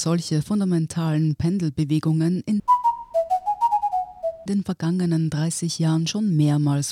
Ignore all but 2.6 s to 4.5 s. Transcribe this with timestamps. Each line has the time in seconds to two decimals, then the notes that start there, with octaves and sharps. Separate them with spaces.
2.68 B5
2.84 A#5
3.14 E5
3.30 F#5
3.46 G#5
3.61 A#5
3.72 G#5
3.82 G#5
3.92 F#5
4.23 E5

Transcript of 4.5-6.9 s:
den vergangenen 30 Jahren schon mehrmals